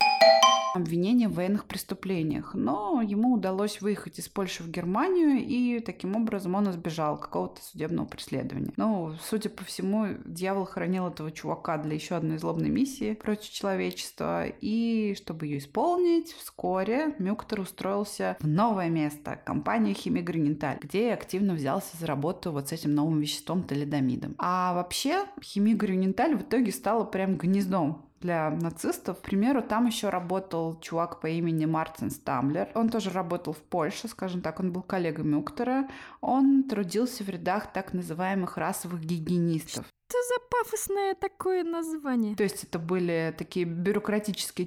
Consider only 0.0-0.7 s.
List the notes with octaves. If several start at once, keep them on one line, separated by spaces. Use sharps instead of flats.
G5 G#5
E5 G5
G5 C6